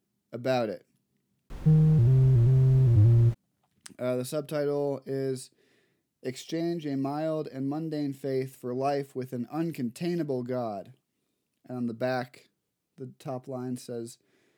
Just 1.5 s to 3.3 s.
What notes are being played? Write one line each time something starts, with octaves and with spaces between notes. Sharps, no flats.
D#3
A#2
C3
A#2
C3
A#2
G#2
A#2